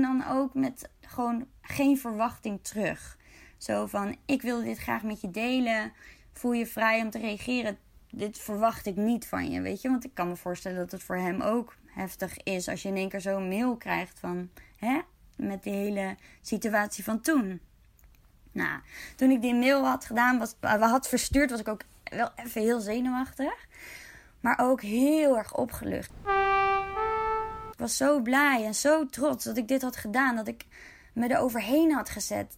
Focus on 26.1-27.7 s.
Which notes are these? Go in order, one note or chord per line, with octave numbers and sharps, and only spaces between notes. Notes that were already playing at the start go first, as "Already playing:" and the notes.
G4
A4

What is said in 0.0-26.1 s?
dan ook met gewoon geen verwachting terug. Zo van: ik wil dit graag met je delen. Voel je vrij om te reageren. Dit verwacht ik niet van je, weet je? Want ik kan me voorstellen dat het voor hem ook heftig is als je in één keer zo'n mail krijgt van, hè, met die hele situatie van toen. Nou, toen ik die mail had gedaan, was, we had verstuurd, was ik ook wel even heel zenuwachtig. Maar ook heel erg opgelucht.